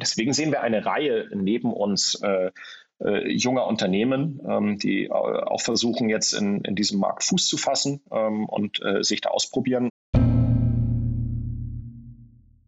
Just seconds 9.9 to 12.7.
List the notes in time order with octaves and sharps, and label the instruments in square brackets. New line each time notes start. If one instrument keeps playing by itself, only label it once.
[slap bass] E1 A#2 C4